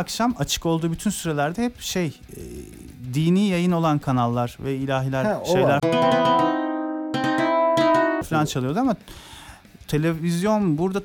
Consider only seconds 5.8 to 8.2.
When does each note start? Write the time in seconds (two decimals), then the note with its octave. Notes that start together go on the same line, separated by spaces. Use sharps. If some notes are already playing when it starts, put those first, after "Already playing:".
5.83 E3
5.92 B3
6.02 C4
6.11 B3
6.25 C4
6.39 D#4
7.14 C4
7.24 D#4
7.38 E4
7.77 D#4 E4
7.94 F#4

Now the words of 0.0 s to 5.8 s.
akşam açık olduğu bütün sürelerde hep şey e, dini yayın olan kanallar ve ilahiler Ha, şeyler